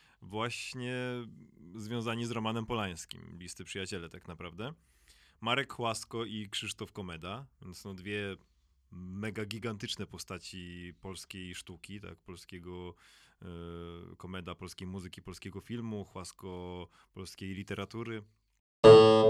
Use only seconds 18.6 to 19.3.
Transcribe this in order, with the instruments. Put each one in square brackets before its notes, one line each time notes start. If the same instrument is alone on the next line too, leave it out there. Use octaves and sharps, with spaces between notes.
[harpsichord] A2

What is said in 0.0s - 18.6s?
właśnie związani z Romanem Polańskim, bliscy przyjaciele tak naprawdę. Marek Chłasko i Krzysztof Komeda, więc no dwie mega gigantyczne postaci polskiej sztuki, tak, polskiego e, komeda, polskiej muzyki, polskiego filmu, Chłasko polskiej literatury.